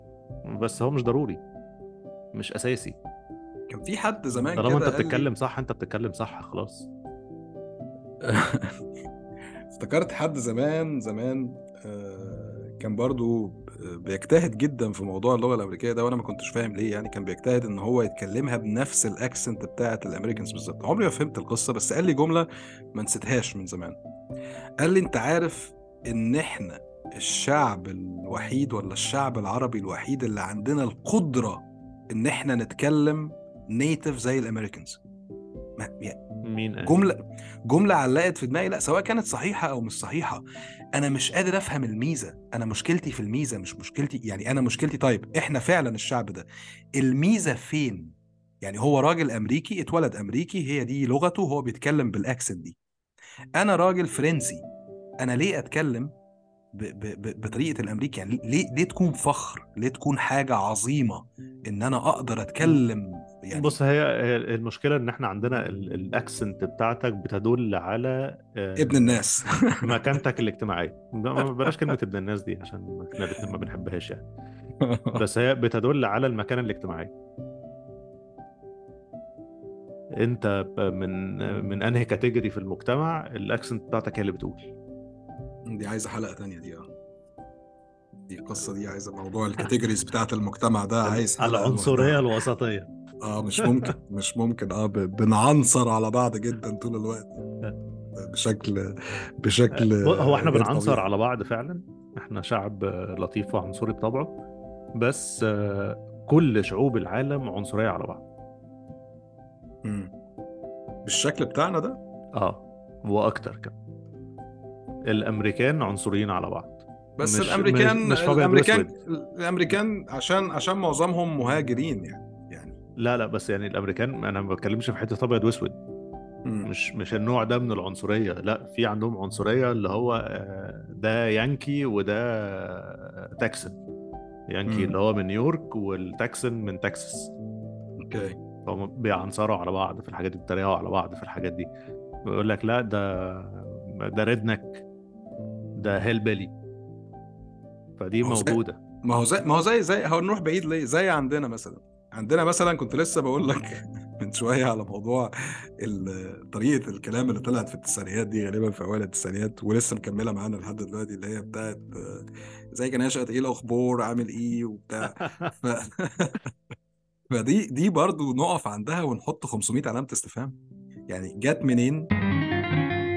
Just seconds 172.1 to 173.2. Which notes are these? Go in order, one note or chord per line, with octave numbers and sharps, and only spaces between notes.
G2 G#3
G3
D#3 C#4
D#4
G2 F4
F4
D#3 C4
C#4
G2 F4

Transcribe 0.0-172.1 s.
بس هو مش ضروري. مش أساسي. كان في حد زمان طالما أنت بتتكلم صح أنت بتتكلم صح خلاص. افتكرت حد زمان زمان آه، كان برضو بيجتهد جدا في موضوع اللغة الأمريكية ده وأنا ما كنتش فاهم ليه يعني كان بيجتهد إن هو يتكلمها بنفس الأكسنت بتاعة الأمريكانز بالظبط. عمري ما فهمت القصة بس قال لي جملة ما نسيتهاش من زمان. قال لي أنت عارف إن إحنا الشعب الوحيد ولا الشعب العربي الوحيد اللي عندنا القدرة إن إحنا نتكلم نيتف زي الأمريكانز؟ ما- يعني مين قال جملة جملة علقت في دماغي لا سواء كانت صحيحة أو مش صحيحة. أنا مش قادر أفهم الميزة. أنا مشكلتي في الميزة مش مشكلتي يعني أنا مشكلتي طيب إحنا فعلا الشعب ده الميزة فين؟ يعني هو راجل أمريكي اتولد أمريكي هي دي لغته هو بيتكلم بالأكسنت دي. أنا راجل فرنسي. أنا ليه أتكلم ب ب ب بطريقة الأمريكي؟ يعني ليه ليه تكون فخر؟ ليه تكون حاجة عظيمة إن أنا أقدر أتكلم يعني بص هي المشكلة إن إحنا عندنا ال- الاكسنت بتاعتك بتدل على ابن آه، الناس. مكانتك الاجتماعية. ما- بلاش كلمة ابن الناس دي عشان إحنا ما بنحبهاش يعني. بس هي بتدل على المكانة الاجتماعية أنت من من أنهي category في المجتمع ال accent بتاعتك هي اللي بتقول. دي عايزة حلقة تانية دي آه. دي القصة دي عايزة موضوع ال categories بتاعت المجتمع ده عايز لوحدها الوسطية. آه مش ممكن مش ممكن. آه بنعنصر على بعض جدا طول الوقت. بشكل بشكل هو إحنا بنعنصر طبيعي. على بعض فعلا؟ إحنا شعب لطيف وعنصري بطبعه. بس آه، كل شعوب العالم عنصرية على بعض. مم. بالشكل بتاعنا ده؟ آه وأكتر كمان. الأمريكان عنصريين على بعض. بس مش الأمريكان مش, الأمريكان الأمريكان عشان عشان معظمهم مهاجرين يعني. لا لا بس يعني الأمريكان أنا ما بتكلمش في حتة أبيض وأسود. مش مش النوع ده من العنصرية. لا في عندهم عنصرية اللي هو آه، ده يانكي وده تكسن يانكي مم. اللي هو من نيويورك والتكسن من تكساس OK. هم بيعنصروا على بعض في الحاجات دي بيتريقوا على بعض في الحاجات دي. بيقول لك لا ده ده redneck ده hillbilly فدي موجودة. ما هو زي ما هو زي زي هنروح بعيد ليه؟ زي عندنا مثلا. عندنا مثلا كنت لسه بقول لك من شوية على موضوع طريقة الكلام اللي طلعت في التسعينيات دي غالبا في أوائل التسعينيات ولسه مكملة معانا لحد دلوقتي اللي هي بتاعت زي كان نشأت إيه الأخبار؟ عامل إيه؟ وبتاع. ف... فدي دي برضو نقف عندها ونحط 500 علامة استفهام. يعني جت منين؟